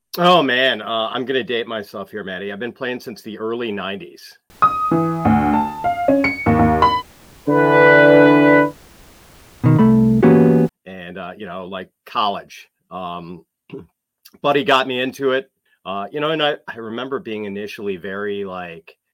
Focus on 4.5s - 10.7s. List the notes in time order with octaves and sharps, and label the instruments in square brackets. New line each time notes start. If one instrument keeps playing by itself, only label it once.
[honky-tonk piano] D#6
E3
D2
A5
F5
C#4
C#7
D#2
D#2
B5
[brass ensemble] D3 E3 D4 B4
[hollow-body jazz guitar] B2 D#3
C2 A3 A4 B5
E3 A#3 B3 C#4 F#4 G4